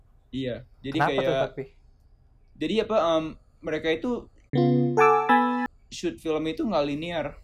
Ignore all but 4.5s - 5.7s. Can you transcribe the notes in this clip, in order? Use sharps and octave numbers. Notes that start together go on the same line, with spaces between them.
C#3 B3 F4
A4 F#5 G#5 A5 D6 E6
B3 G#5 B5 E6 A6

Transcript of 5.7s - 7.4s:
shoot film itu nggak linear.